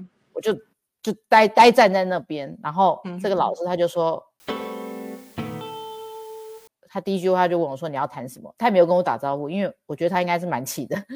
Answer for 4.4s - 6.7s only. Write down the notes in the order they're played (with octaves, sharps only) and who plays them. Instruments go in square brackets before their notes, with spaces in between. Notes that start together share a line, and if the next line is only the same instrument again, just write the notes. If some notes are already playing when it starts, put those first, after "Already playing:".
[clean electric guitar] G3 A3 C4 F#4 A4 B4
A#2 D#3 A3 B3
A4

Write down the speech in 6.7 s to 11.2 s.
他第一句话就问我说你要谈什么？他也没有跟我打招呼，因为我觉得他应该是蛮气的。